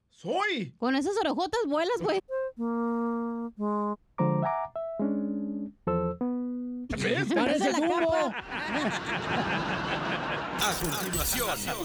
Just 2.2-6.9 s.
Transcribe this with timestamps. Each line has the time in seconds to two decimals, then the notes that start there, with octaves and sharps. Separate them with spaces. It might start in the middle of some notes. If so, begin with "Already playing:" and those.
2.30 C5
2.58 A#3
3.58 G#3
4.18 D3 F3 G#3 C5 A#5 D6
4.42 E5 F#5 G#5 A#5 D6
4.76 E5
4.99 G#3 C#4 D4
5.87 E2 F3 A4 C5 E6
6.21 B3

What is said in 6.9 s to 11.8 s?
¿Ves? Parece la. A continuación,